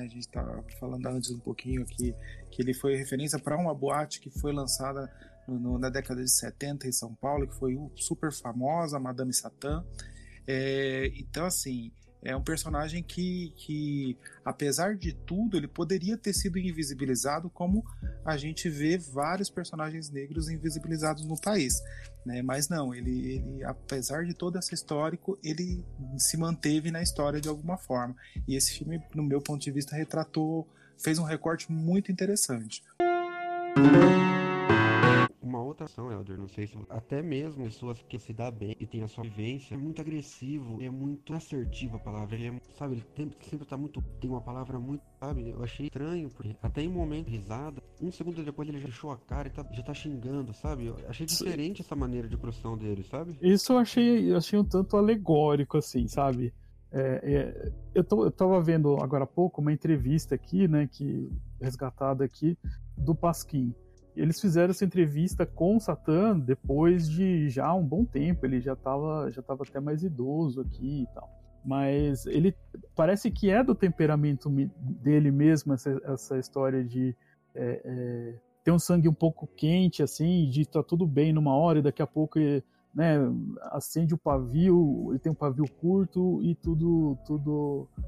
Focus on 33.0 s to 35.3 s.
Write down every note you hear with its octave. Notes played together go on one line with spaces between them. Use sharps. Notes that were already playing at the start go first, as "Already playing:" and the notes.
Already playing: F4
C#3
D3
F3
F#3
A2
B2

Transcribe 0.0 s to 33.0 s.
A gente estava falando antes um pouquinho aqui que ele foi referência para uma boate que foi lançada no, na década de 70 em São Paulo, que foi super famosa, Madame Satã. É, então, assim, é um personagem que, que, apesar de tudo, ele poderia ter sido invisibilizado, como a gente vê vários personagens negros invisibilizados no país. Né? Mas não, ele, ele, apesar de todo esse histórico, ele se manteve na história de alguma forma. E esse filme, no meu ponto de vista, retratou, fez um recorte muito interessante